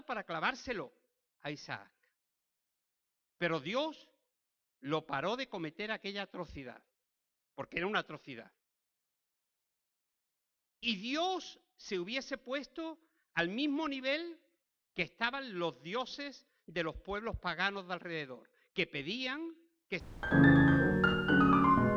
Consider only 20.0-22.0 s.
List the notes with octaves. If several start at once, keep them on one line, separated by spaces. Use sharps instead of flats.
G6
F2 C#3 E3 A3 C#4 G#6
A6
G#6
G6
D3 F#3 A#3
F6
D3 F#3 A3 C#4 F#6
D#6
D6
C6
B2 G#3